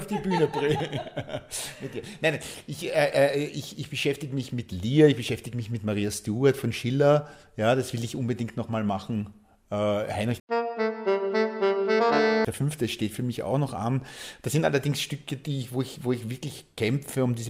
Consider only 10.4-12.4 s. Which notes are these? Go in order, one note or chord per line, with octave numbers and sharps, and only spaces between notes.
A#3
A3
G3
A3
G3
A3
A#3
D3 A3